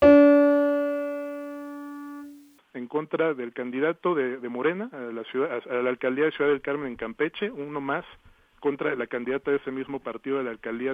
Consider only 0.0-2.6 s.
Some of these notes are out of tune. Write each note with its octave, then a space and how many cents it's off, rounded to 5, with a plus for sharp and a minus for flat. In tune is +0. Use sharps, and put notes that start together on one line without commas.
D4 -35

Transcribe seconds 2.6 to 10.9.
en contra del candidato de, de Morena a la, ciudad, a la alcaldía de Ciudad del Carmen en Campeche, uno más contra la candidata de ese mismo partido de la alcaldía